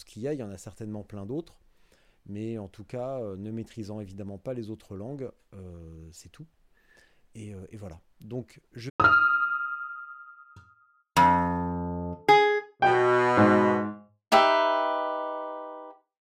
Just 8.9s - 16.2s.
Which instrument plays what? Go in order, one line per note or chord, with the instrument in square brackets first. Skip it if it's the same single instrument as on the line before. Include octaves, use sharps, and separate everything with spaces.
[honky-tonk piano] D#6 F6
[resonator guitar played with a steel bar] F2
G#4
[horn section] B2 [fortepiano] G5
[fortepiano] G#2
[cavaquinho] D#4 G4 B4 E5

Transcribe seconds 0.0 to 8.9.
ce qu'il y a. Il y en a certainement plein d'autres. Mais en tout cas, ne maîtrisant évidemment pas les autres langues, c'est tout. Et, et, voilà. Donc je